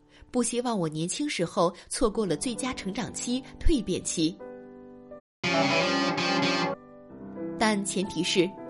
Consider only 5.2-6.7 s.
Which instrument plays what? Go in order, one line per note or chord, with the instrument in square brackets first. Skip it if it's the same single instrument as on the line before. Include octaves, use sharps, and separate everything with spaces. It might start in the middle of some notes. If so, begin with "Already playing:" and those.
[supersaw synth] G2 G3 C#4 [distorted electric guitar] F3
[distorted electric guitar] E3
C#3
E3
F3
F3
F3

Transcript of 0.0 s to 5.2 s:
不希望我年轻时候错过了最佳成长期、蜕变期。